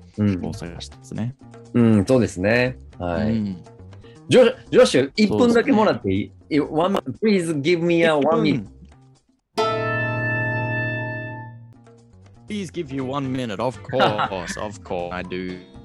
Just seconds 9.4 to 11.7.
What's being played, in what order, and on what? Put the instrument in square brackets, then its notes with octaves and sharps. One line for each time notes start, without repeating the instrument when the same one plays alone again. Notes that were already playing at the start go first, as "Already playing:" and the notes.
[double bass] G#1 A#2 [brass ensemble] C#2 D#4 A5 [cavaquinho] F4 A4 E5